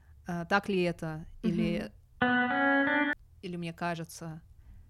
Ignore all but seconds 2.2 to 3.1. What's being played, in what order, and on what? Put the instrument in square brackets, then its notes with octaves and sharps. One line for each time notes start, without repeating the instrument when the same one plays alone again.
[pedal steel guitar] B3
C#4
D4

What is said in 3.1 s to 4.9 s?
или мне кажется.